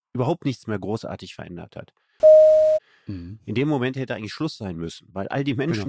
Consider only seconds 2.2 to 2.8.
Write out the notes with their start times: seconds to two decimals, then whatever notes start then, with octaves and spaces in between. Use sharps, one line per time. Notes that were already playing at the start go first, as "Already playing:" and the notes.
2.23 D#5